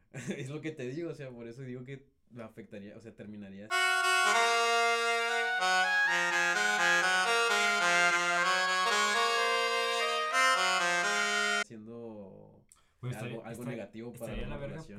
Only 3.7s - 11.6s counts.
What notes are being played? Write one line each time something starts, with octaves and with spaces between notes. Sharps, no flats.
F#4 F5
F#4
G#3
A#3
F5
F5
F#5
F#3 F#5
G#5
F3 A#5
F3 G#5
G#3 F#5
F3 G#5
F#3 F#5
A#3 F5
G#3
F3
F3
C5
F#3 C#5
F#3
A#3
G#3
A#3
C5
C5
D#5
C4 F5
F#3
F3
G#3